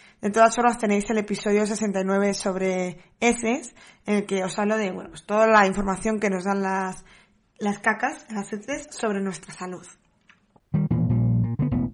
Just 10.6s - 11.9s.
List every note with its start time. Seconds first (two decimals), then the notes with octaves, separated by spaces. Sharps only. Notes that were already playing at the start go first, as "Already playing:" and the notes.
10.74 D#3 G3
10.90 E1 A#2 E3 F3
11.09 A#1 A#2 F3 G3
11.43 A#2
11.59 D3 D#3 B3
11.71 E1 A1 B3